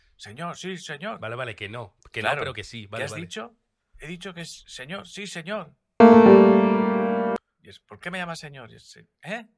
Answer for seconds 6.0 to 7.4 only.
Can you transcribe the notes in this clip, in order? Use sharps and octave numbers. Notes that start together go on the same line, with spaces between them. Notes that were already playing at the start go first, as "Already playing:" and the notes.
Already playing: A3 A#3
A3
G3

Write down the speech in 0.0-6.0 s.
Señor, sí, señor. vale, vale, que no. Que Claro. no, pero que sí. Vale, ¿Qué has vale. dicho? He dicho que es señor, sí, señor.